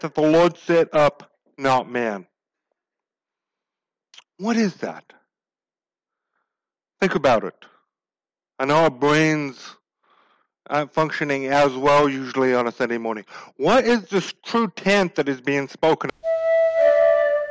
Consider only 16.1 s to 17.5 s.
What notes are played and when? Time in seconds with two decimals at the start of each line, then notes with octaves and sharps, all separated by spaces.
16.24 E5
16.78 D5